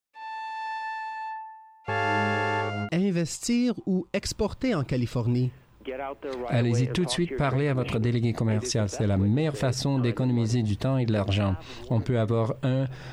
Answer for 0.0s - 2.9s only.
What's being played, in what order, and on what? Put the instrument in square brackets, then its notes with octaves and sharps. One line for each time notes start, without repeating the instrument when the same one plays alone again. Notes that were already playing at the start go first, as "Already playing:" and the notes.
[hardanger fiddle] A5
[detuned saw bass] G#2 [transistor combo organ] G4 A4 C#5 [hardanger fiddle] F5 [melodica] G#5 A5